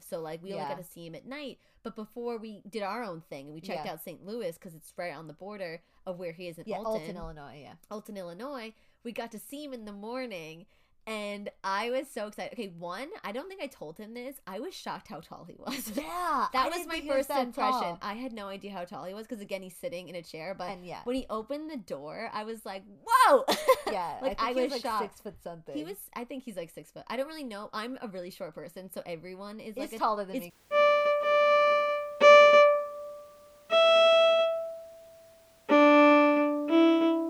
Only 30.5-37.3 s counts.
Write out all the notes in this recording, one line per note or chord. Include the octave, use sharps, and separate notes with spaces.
D5
D5
D5
E5
D4
E4